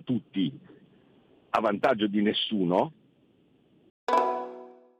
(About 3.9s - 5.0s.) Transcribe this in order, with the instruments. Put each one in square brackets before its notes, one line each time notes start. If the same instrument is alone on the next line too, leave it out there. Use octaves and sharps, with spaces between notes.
[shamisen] B3
E4
F#3